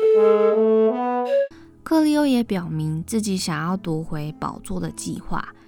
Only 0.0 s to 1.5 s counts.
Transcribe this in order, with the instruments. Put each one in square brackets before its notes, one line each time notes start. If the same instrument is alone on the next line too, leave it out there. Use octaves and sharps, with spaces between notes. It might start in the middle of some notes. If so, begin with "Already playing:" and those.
Already playing: [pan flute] A4
[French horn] G#3
A3
B3
[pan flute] C#5